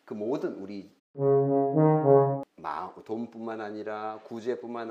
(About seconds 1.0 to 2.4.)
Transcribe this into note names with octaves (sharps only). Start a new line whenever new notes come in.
C#3
C#3
D#3
C#3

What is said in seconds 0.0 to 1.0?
그 모든 우리